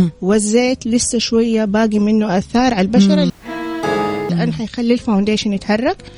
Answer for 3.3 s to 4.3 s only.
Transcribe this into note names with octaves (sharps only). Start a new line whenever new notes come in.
A#3 E4
G#2 D3 G#4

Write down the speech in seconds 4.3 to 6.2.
لأن حيخلي ال foundation يتحرك